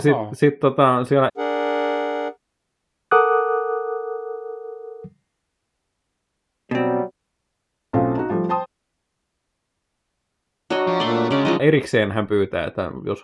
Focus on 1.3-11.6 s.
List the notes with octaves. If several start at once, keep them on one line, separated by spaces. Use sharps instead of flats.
D4 G#4 A#4 F#5
A4 A#4 F#5 D6 D#6 F#6
B2 F#3 G3 C4
B1 A3 C4 C#4 F4 F5
D#4 F#4
F3 G3 A3
C5 G5 A5 C6 D#6
F#3 D4 F#4 C#5 D#5
F3
A#2 A3 D5 C6
C#3 G#3 C#4 D5
D#3 F3 F#3 G#3 D#4 D#5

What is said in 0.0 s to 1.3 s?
sit, sit, tota, siellä